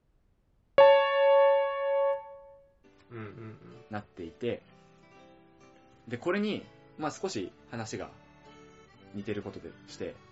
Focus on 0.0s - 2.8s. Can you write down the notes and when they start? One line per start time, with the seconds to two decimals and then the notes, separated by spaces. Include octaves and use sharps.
0.78 C#5 A5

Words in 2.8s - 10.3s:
うんうんうん。なっていて、で、これに、まあ少し話が似てることでして、